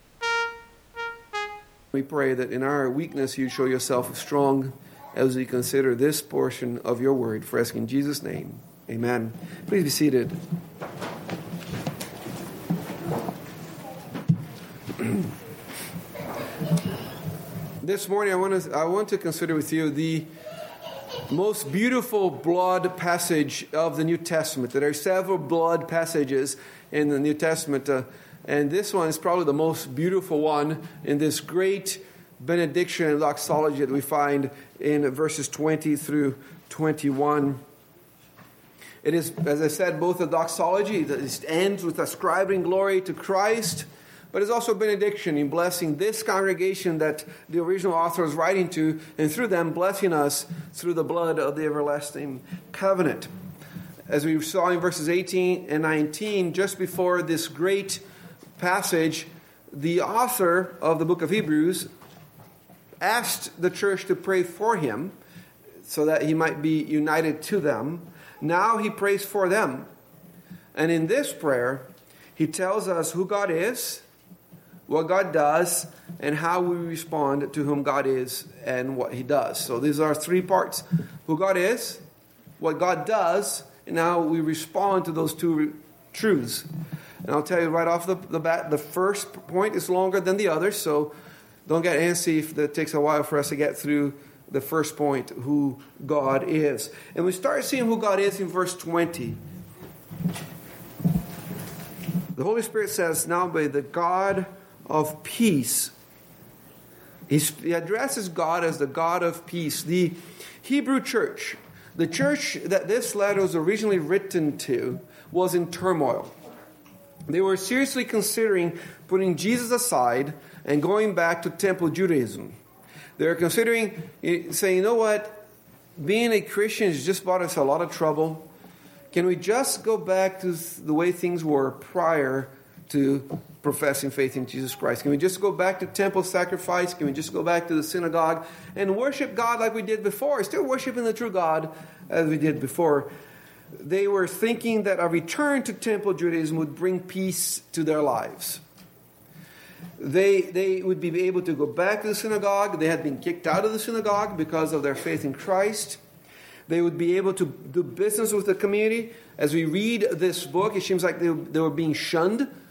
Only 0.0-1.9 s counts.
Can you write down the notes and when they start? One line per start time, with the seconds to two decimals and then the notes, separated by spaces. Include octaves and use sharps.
0.22 A#4
0.97 A#4
1.34 G#4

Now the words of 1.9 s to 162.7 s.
we pray that in our weakness you show yourself strong as we consider this portion of your word. For asking in Jesus' name, amen. Please be seated. This morning, I want, to, I want to consider with you the most beautiful blood passage of the New Testament. There are several blood passages in the New Testament. Uh, and this one is probably the most beautiful one in this great benediction and doxology that we find in verses 20 through 21. It is, as I said, both a doxology that ends with ascribing glory to Christ, but it's also a benediction in blessing this congregation that the original author is writing to, and through them blessing us through the blood of the everlasting covenant. As we saw in verses 18 and 19, just before this great passage, the author of the book of Hebrews asked the church to pray for him so that he might be united to them. Now he prays for them. And in this prayer, he tells us who God is, what God does, and how we respond to whom God is and what he does. So these are three parts who God is, what God does, and how we respond to those two truths. And I'll tell you right off the, the bat, the first point is longer than the other, so don't get antsy if it takes a while for us to get through the first point, who God is. And we start seeing who God is in verse 20. The Holy Spirit says, Now by the God of peace. He addresses God as the God of peace. The Hebrew church, the church that this letter was originally written to, was in turmoil. They were seriously considering putting Jesus aside and going back to temple Judaism. They were considering eh, saying, you know what? Being a Christian has just brought us a lot of trouble. Can we just go back to the way things were prior to professing faith in Jesus Christ? Can we just go back to temple sacrifice? Can we just go back to the synagogue and worship God like we did before? Still worshiping the true God as we did before they were thinking that a return to temple Judaism would bring peace to their lives. They, they would be able to go back to the synagogue. They had been kicked out of the synagogue because of their faith in Christ. They would be able to do business with the community. As we read this book, it seems like they, they were being shunned